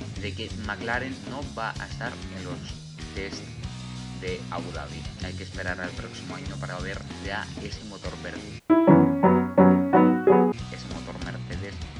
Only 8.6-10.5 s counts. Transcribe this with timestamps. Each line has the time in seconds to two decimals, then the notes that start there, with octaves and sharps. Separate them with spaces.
8.70 E4
8.87 F#2 E3 B3 C#4
9.23 F#2 F#3 B3
9.58 F#2 F#3 B3 C#4
9.93 G#2 F#3 B3 F#4
10.27 F#3 B3 G#4